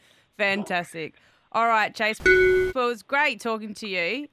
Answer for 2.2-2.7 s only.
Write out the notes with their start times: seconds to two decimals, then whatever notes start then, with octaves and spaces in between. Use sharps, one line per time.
2.26 F#4